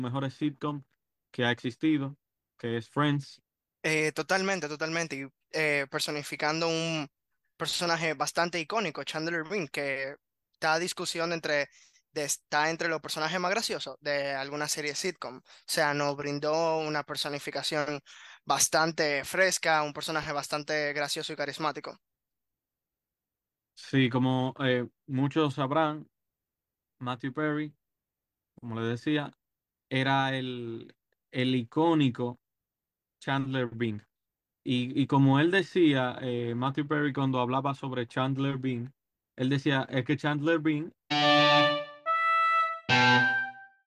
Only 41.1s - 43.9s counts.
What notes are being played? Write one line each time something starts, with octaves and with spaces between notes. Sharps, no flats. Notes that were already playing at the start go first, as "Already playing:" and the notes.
Already playing: D3
D5
E5
B2 G5